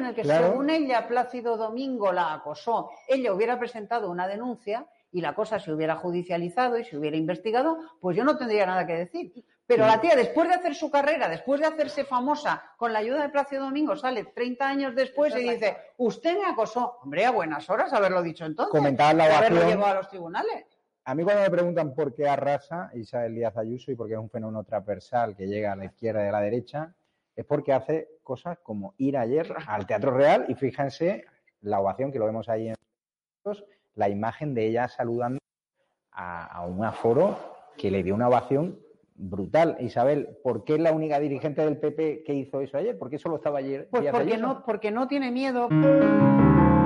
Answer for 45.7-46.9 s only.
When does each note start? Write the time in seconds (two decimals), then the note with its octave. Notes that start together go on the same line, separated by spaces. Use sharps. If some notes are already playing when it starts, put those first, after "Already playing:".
Already playing: D#3
45.82 C#4
46.01 G#3
46.20 C#3
46.38 D#2
46.57 F3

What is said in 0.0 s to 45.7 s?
en el que, según ella, Plácido Domingo la acosó, ella hubiera presentado una denuncia y la cosa se hubiera judicializado y se hubiera investigado, pues yo no tendría nada que decir. Pero la tía, después de hacer su carrera, después de hacerse famosa con la ayuda de Plácido Domingo, sale 30 años después y dice, usted me acosó. Hombre, a buenas horas haberlo dicho entonces. Comentar la Haberlo llevado a los tribunales. A mí cuando me preguntan por qué arrasa Isabel Díaz Ayuso y por qué es un fenómeno transversal que llega a la izquierda y a la derecha, es porque hace cosas como ir ayer al Teatro Real y fíjense la ovación que lo vemos ahí en la imagen de ella saludando a, a un aforo que le dio una ovación brutal. Isabel, ¿por qué es la única dirigente del PP que hizo eso ayer? ¿Por qué solo estaba ayer? Pues porque no, porque no tiene miedo,